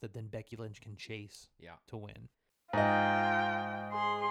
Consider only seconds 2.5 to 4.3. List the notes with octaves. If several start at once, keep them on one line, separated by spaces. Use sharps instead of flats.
G#2 F4 D#5 G5
G#4 C6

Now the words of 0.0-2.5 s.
that then Becky Lynch can chase Yeah, to win.